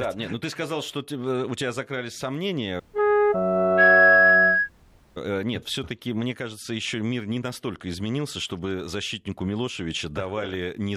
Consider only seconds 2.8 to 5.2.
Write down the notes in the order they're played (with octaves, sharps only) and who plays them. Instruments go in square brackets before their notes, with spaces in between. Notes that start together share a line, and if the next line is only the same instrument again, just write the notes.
[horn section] G#4
F#2 F#3 E5
[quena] G#6